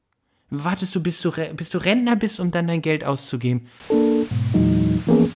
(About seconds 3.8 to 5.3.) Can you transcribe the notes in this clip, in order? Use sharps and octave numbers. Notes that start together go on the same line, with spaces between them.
A#3 D4 A4
G#2 B2
E2 A#2 E3 F#3 G#3 D#4
E3 F3 A#3 B3 C#4 G#4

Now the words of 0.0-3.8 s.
Wartest du bis, du, bis du Rentner bist, um dann dein Geld auszugeben?